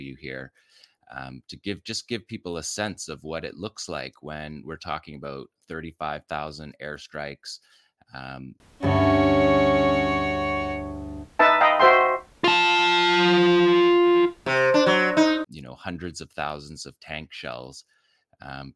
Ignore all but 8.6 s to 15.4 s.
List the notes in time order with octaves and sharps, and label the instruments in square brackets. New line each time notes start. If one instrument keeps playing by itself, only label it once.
[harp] D2 G2 [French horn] C#4 [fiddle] F#4 C#5
[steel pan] D#4 B4 E5 A5
D#5 F5 G5 A#5 B5
F#4 C5 E5 G5 C6
[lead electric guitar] F4 A5
[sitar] C3
D4
F#3
D#4